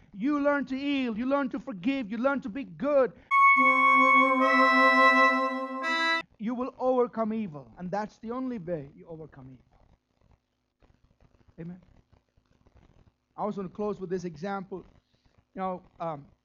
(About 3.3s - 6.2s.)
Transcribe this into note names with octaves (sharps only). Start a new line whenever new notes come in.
C#6
C4 C#6
E5
E4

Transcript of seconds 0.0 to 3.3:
You learn to yield, you learn to forgive, you learn to be good,